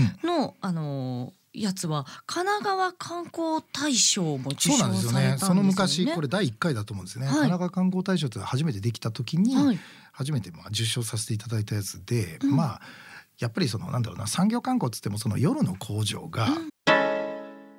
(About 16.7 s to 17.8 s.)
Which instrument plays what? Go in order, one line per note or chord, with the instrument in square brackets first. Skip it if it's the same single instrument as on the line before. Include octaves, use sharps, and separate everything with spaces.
[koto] G#3 C#4 E4 A4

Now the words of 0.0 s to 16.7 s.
の、うん、あのやつは神奈川観光大賞も受賞されたんですよね。その昔これ第1回だと思うんですね。はい、神奈川観光大賞って初めてできた時に、はい、初めてまあ受賞させていただいたやつで、うん、まあやっぱりそのなんだろうな産業観光っつってもその夜の工場が